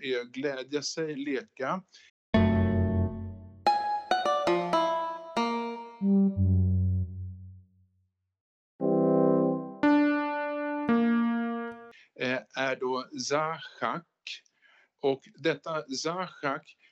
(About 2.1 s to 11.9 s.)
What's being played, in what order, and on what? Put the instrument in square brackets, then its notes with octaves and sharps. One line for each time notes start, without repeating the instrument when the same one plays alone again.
[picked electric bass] F1 F#2 A3
[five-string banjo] G#5
F#5
D5
F3
E4
A#3
[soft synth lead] G3
F#2
[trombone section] E3 G3 C4
[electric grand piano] D4
A#3